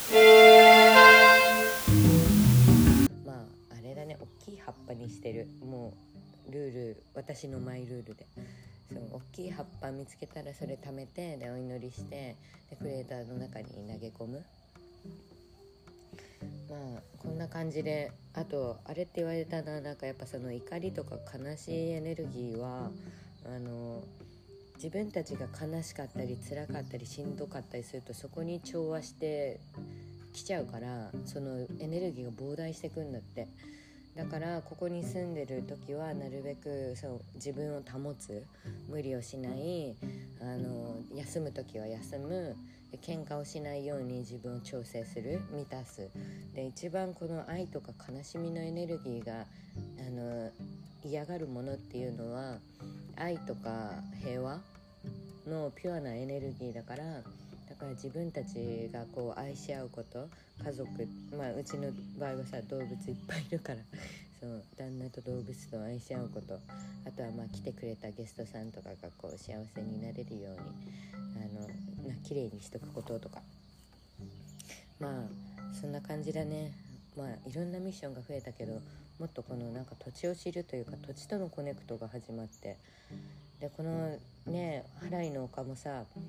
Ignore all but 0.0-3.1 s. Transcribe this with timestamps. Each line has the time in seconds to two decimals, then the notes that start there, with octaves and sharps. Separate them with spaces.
0.11 A3 F5
0.95 C5
1.88 G#2
2.04 E3
2.25 G#3
2.44 B2
2.68 D#2
2.87 C#4